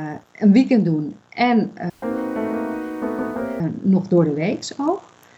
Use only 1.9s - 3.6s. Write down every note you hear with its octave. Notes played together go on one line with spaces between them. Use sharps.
A#3 C4 D#4 F#4 B4
A3
A#3
A3 B3
A3 B3
A#3 C4 G4 A#4 C#5 E5